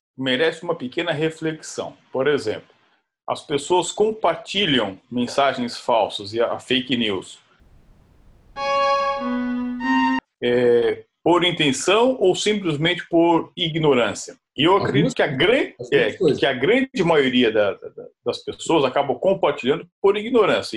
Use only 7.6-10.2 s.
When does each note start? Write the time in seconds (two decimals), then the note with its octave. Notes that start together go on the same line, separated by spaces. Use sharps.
8.58 C#5 G#5
9.18 B3
9.81 C4 A#5